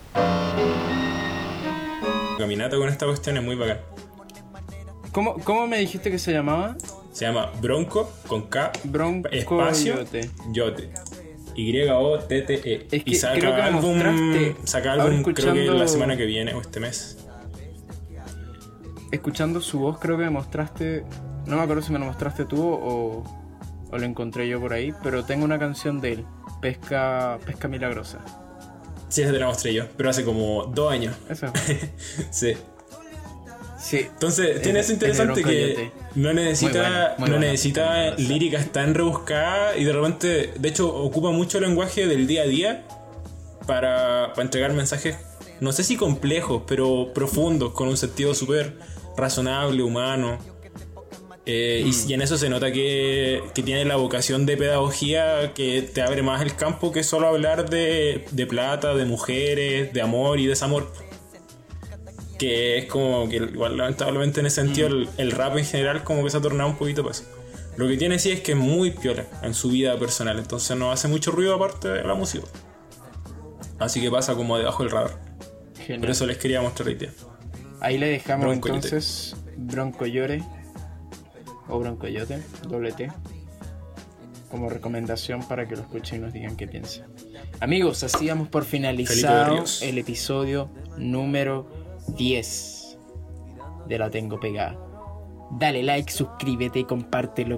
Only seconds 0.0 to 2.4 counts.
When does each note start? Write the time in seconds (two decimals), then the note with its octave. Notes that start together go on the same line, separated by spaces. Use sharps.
0.15 F#1 B1 F2 F3 D4 B4 D#5 F5
0.57 E3 F#3 B3 G#4
0.90 C4 A#6
1.62 D#4 E4
2.02 G#3 A3 C#5 B5 D#6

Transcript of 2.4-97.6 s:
caminata con esta cuestión es muy bacán. ¿Cómo, ¿Cómo me dijiste que se llamaba? Se llama Bronco con K Bronco espacio Yote. Yote. Y-O-T-T-E. Es que y saca creo que álbum, saca álbum creo que escuchando- la semana que viene o este mes. Escuchando su voz creo que me mostraste No me acuerdo si me lo mostraste tú o, o lo encontré yo por ahí, pero tengo una canción de él, Pesca, Pesca Milagrosa. Sí, la mostré yo, pero hace como dos años. Eso. sí. Sí. Entonces, Es tiene de- eso es de interesante que no necesita, no necesita líricas tan rebuscadas y de repente, de hecho, ocupa mucho el lenguaje del día a día para, para entregar mensajes, no sé si complejos, pero profundos, con un sentido súper razonable, humano. Eh, y- y, en eso se nota que, que tiene la vocación de pedagogía que te abre más el campo que solo hablar de, de plata, de mujeres, de amor y desamor que es como que igual lamentablemente en ese sentido el, el rap en general como que se ha tornado un poquito para eso. Lo que tiene sí es que es muy piola en su vida personal, entonces no hace mucho ruido aparte de la música. Así que pasa como debajo del radar. Genial. Por eso les quería mostrar hoy día. Ahí le dejamos Bronco entonces Bronco Llore o Bronco Yote, doble T, como recomendación para que lo escuchen y nos digan qué piensan. Amigos, así damos por finalizado el episodio número 10 de La Tengo Pegada. Dale like, suscríbete y compártelo